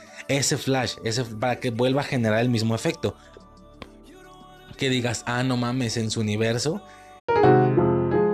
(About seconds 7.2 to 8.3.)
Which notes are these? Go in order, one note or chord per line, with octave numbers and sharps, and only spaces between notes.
A#4
G#4
C3 D#3 G#3 F#4
F2 C3 F3 G#3
F3 G#3 G#4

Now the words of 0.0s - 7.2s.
Ese Flash, ese, para que vuelva a generar el mismo efecto. Que digas, ah, no mames, en su universo,